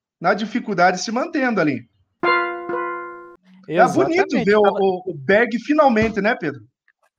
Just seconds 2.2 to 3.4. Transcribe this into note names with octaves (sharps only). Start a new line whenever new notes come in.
F4 B4 F5
F4 B4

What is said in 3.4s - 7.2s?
É Exatamente. É bonito ver o, o Berg finalmente, né, Pedro?